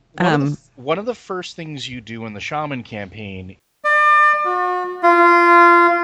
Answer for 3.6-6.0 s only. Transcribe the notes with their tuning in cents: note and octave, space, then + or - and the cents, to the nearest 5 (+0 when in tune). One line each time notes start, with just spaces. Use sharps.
D5 +35
F#4 -40
F4 -20